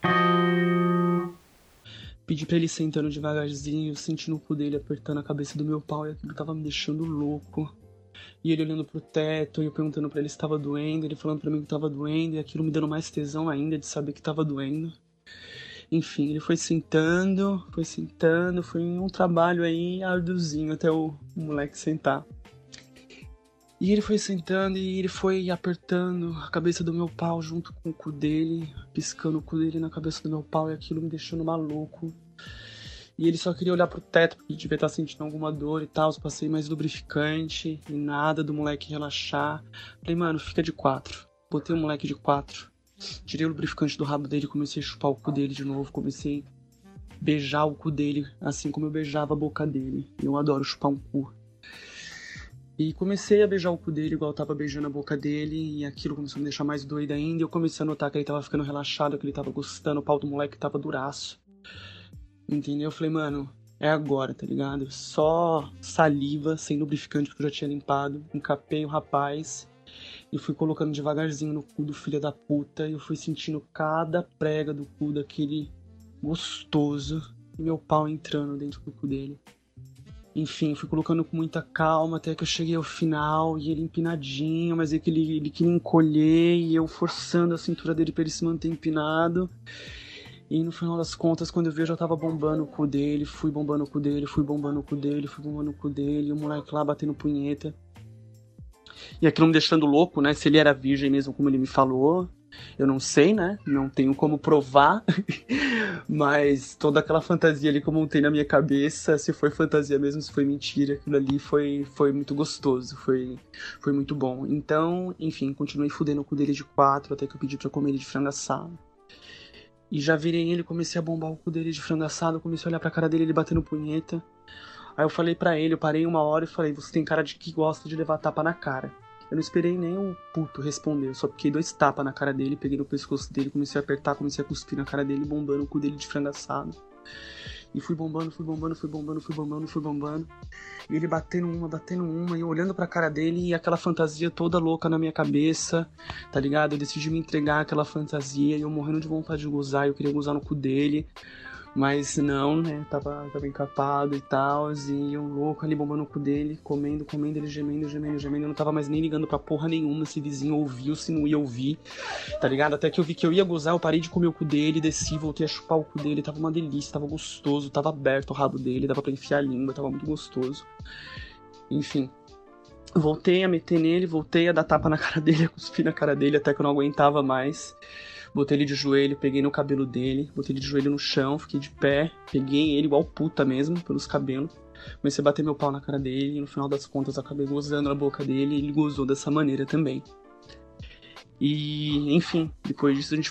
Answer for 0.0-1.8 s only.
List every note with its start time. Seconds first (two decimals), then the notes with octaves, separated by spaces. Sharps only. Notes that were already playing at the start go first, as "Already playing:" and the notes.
0.04 F3 F#4 D#5